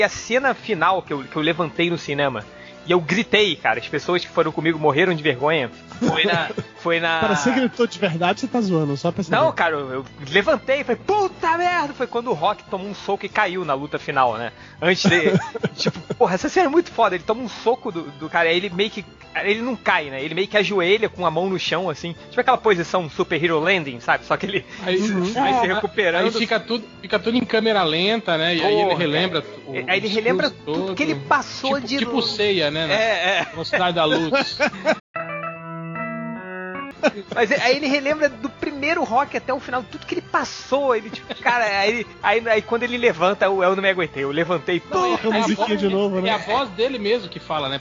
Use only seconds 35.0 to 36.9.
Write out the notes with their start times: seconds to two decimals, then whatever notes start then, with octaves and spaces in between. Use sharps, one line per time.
35.16 E3 E5
35.29 D5
35.43 E5
35.56 E3
35.95 A#3 E5
36.36 F#3
36.75 C#4 C#5